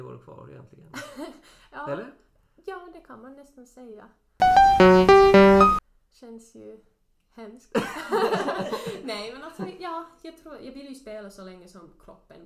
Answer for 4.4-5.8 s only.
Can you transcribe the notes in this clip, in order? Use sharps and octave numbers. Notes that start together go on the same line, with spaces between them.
F#5
G5
F#3
G4
G3
D#6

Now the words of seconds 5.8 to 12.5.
Känns ju hemskt. Nej, men alltså ja, jag, tror, jag vill ju spela så länge som kroppen